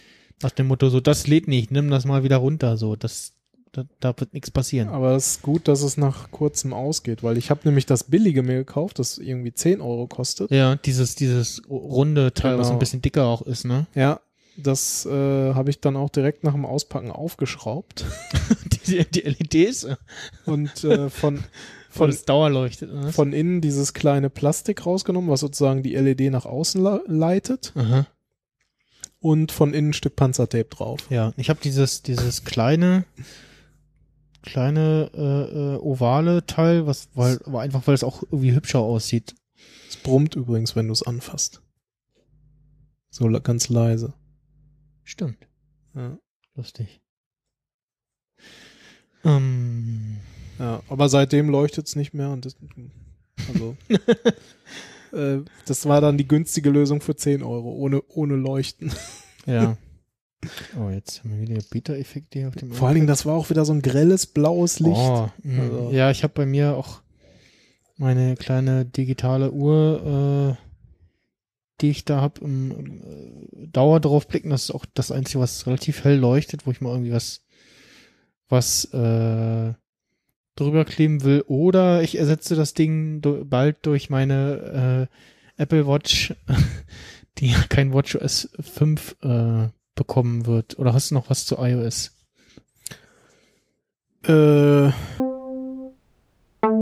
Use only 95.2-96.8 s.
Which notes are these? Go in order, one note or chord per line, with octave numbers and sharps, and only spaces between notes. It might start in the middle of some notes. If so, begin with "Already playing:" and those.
Already playing: C4
A3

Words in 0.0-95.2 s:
Nach dem Motto, so, das lädt nicht, nimm das mal wieder runter, so, das, da, da wird nichts passieren. Aber es ist gut, dass es nach kurzem ausgeht, weil ich habe nämlich das billige mir gekauft, das irgendwie 10 Euro kostet. Ja, dieses, dieses runde Teil, was Genau. ein bisschen dicker auch ist, ne? Ja, das äh, habe ich dann auch direkt nach dem Auspacken aufgeschraubt Die, die LEDs, und äh, von, von das Dauerleuchtet, ne? von innen dieses kleine Plastik rausgenommen, was sozusagen die LED nach außen le- leitet Aha. und von innen ein Stück Panzertape drauf. Ja, ich habe dieses, dieses kleine, kleine äh, äh, ovale Teil, was, weil, aber einfach, weil es auch irgendwie hübscher aussieht. Es brummt übrigens, wenn du es anfasst. So ganz leise. Stimmt. Ja. Lustig. Ähm, Ja, aber seitdem leuchtet's nicht mehr und das, also, äh, das war dann die günstige Lösung für 10 Euro, ohne, ohne Leuchten. ja. Oh, jetzt haben wir wieder Beta-Effekte hier auf dem Vor allen Dingen, das war auch wieder so ein grelles blaues Licht. Oh, mh. Also- Ja, ich habe bei mir auch meine kleine digitale Uhr, äh, die ich da habe, im, im äh, Dauer drauf blicken. Das ist auch das Einzige, was relativ hell leuchtet, wo ich mal irgendwie was, was äh, drüber kleben will. Oder ich ersetze das Ding do, bald durch meine äh, Apple Watch, die ja kein WatchOS 5 äh, bekommen wird. Oder hast du noch was zu iOS? Äh,